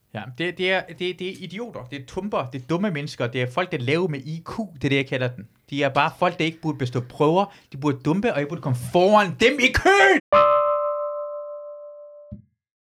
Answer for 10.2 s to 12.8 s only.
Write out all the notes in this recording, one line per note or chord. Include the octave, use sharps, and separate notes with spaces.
D5 C6 D#6 E6